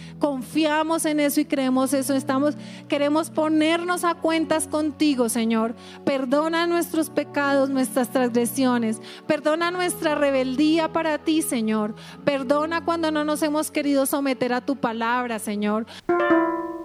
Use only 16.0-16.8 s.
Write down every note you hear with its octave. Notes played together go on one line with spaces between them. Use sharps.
F4
D5
E4